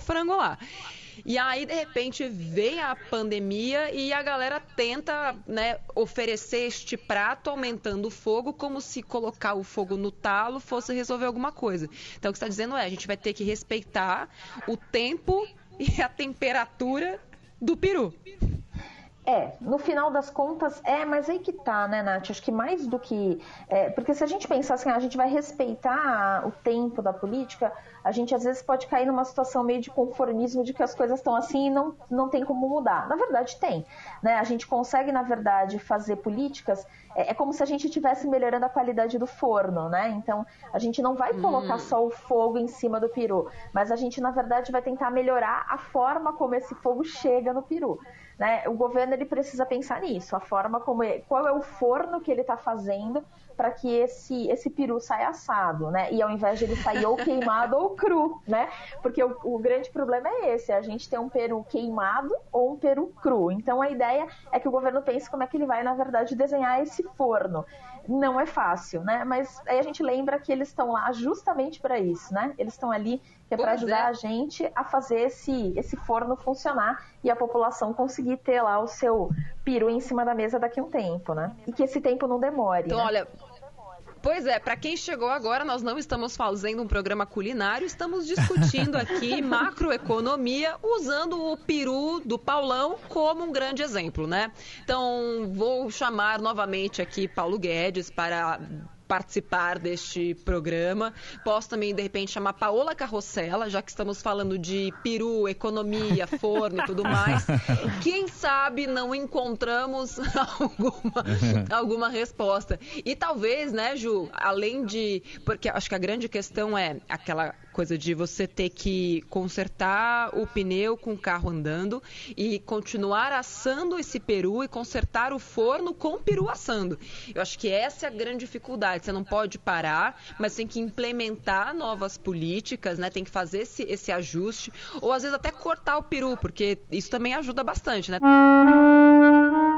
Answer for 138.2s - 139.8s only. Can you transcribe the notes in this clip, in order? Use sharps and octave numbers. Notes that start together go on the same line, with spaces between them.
C#4
D4
D#4